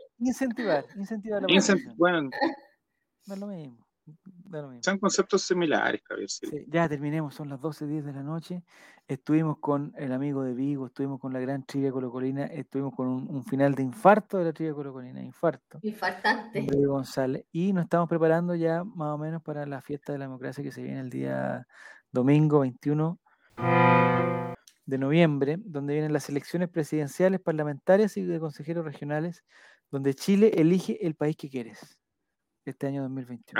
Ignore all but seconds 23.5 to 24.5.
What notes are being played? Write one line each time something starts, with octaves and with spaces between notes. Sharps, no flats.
B2 F3